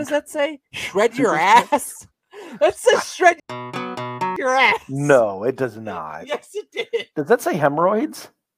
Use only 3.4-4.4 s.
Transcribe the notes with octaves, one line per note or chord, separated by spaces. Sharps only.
B2
F#3 B3
B2
F#3